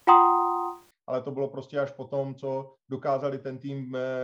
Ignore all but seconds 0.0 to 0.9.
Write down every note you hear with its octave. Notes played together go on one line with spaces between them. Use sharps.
F4 F#5 G5 A#5 C6 D#6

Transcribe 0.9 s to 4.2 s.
ale to bylo prostě až po tom, co dokázali ten tým eh,